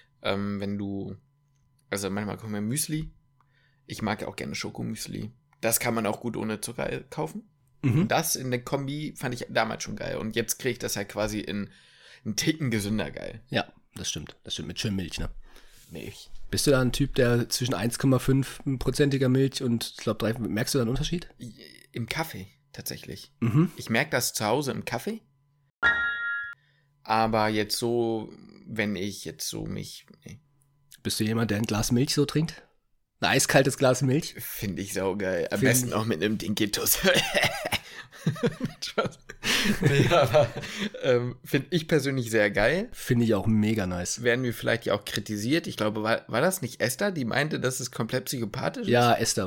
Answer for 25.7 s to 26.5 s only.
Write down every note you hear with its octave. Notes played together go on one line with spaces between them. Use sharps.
F6 G#6 A#6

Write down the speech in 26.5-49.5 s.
Aber jetzt so, wenn ich jetzt so mich, nee, Bist du jemand, der ein Glas Milch so trinkt? Ein eiskaltes Glas Milch? finde ich saugeil. Am Find besten auch mit einem Dinkitus. Aber ähm, finde ich persönlich sehr geil. Finde ich auch mega nice. Werden wir vielleicht ja auch kritisiert. Ich glaube, war, war das nicht Esther, die meinte, dass es komplett psychopathisch Ja, Esther